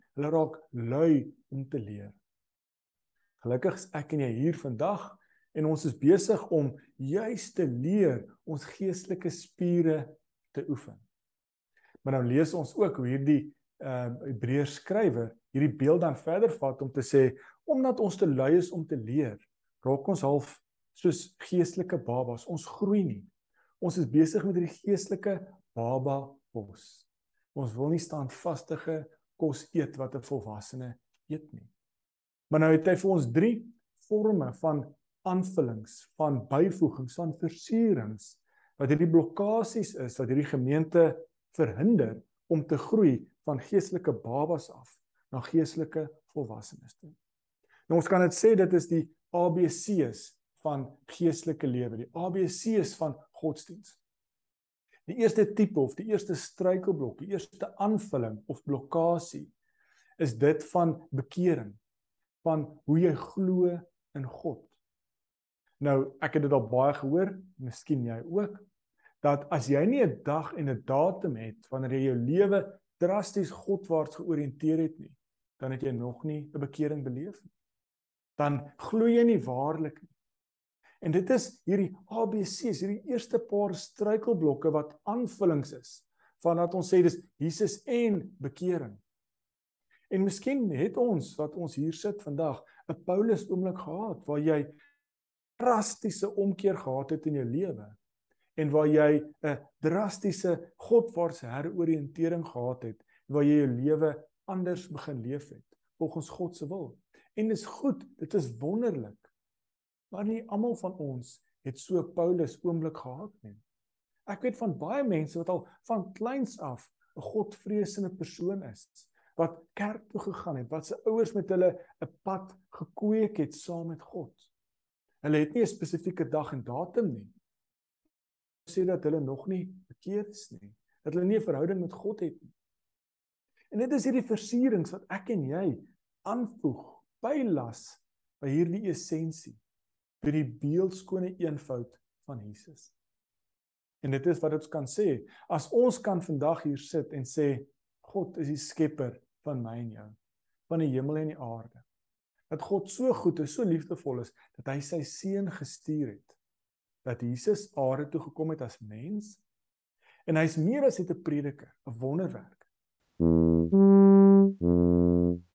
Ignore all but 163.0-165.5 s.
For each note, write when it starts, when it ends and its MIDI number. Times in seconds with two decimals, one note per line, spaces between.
163.20 163.62 40
163.73 164.45 55
164.62 165.29 41